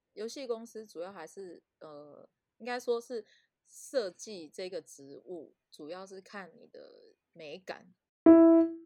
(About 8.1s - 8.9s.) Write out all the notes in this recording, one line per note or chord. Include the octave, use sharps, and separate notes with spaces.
E4